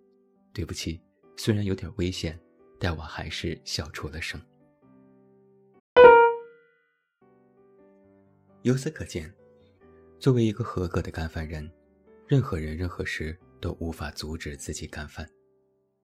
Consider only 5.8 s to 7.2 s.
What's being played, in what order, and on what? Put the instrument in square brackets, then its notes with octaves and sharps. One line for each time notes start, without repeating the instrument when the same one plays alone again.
[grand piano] B4
A#4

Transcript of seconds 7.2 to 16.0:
由此可见，作为一个合格的干饭人，任何人任何事都无法阻止自己干饭。